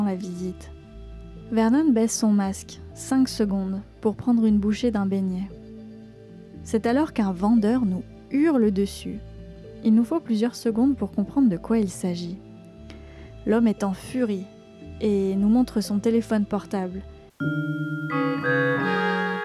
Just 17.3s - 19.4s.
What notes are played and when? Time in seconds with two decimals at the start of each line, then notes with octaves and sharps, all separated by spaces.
17.40 D3 D#3 F6
18.10 C#4 B4 C#6 D#6 B6
18.43 C#3 B4 D#6 G6 G#6
18.82 F#3 G#4 A#4